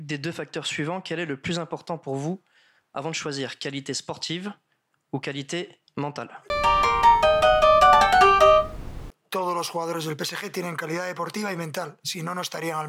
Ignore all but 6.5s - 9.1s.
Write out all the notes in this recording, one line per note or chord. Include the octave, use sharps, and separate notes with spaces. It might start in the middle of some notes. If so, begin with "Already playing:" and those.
Already playing: D5
G4 A#5
A#4 C6
A4 A#5
D#5 G5
D#5 F#5
D5 D#5
D5 F#5
A5
A4 G5
F#5
G4 G5
G4 D#5